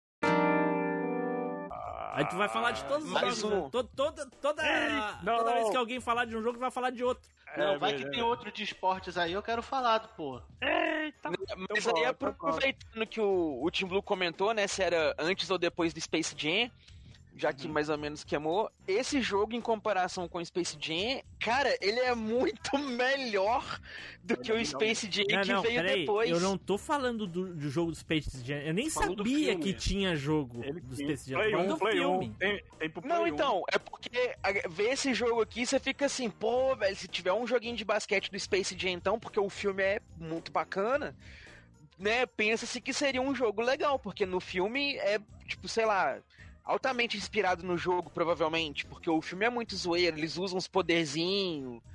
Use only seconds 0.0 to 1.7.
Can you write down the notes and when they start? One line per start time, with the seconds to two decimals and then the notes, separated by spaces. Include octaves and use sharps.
0.23 F3 G3 C4 D4 D#4 A#4
0.98 B3